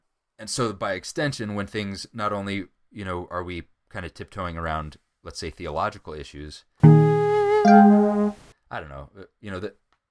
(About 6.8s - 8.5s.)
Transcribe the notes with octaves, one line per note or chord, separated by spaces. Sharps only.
A#2 D#3 G#4
G#3 F5 G5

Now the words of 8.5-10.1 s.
I don't know, uh, you know that